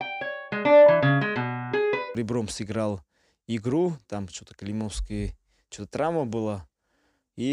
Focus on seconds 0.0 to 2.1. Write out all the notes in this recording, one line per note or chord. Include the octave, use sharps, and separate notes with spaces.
G5
C#5
G#3
D4
E3
C#3
G#3
B2
G#4
B4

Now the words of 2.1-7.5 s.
ребром сыграл игру, там что-то Климовский, что-то травма была, и